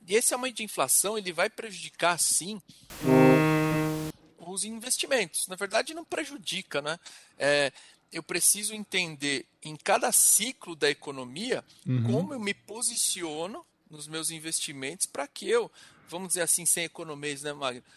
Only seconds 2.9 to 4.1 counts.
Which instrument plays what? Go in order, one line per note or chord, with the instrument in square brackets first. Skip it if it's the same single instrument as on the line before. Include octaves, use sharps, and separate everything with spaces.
[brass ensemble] C3 [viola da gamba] D#3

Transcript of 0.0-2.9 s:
E esse aumento de inflação ele vai prejudicar sim